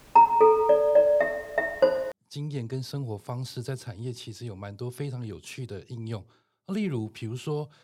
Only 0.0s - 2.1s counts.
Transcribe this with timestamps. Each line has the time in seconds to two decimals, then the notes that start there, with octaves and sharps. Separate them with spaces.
0.15 A#5
0.41 A4
0.69 D5
0.95 D5
1.21 E5
1.58 E5
1.82 C5